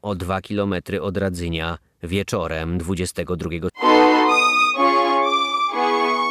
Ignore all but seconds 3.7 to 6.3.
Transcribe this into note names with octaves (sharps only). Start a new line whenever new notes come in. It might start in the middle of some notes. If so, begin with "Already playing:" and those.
B3 D#4 F#4 A4 C6
D#6
C#4 F4 G#4 C#6
D6
B3 E4 G#4 C#6